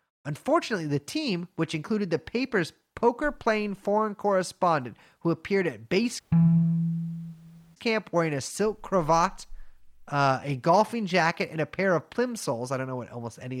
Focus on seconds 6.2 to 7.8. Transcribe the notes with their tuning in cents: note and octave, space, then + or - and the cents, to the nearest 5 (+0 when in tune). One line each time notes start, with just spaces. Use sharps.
E3 +15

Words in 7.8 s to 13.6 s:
camp wearing a silk cravat, uh, a golfing jacket, and a pair of plimsolls, I don't know what almost any